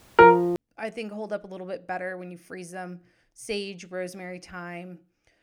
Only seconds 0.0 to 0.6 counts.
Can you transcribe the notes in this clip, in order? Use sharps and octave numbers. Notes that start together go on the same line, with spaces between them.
F3 A#4